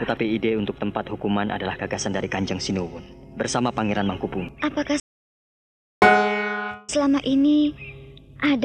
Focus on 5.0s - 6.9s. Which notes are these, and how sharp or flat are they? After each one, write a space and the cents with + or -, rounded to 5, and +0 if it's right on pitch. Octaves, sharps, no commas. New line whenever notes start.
G#3 +0 A4 -40 F#5 +0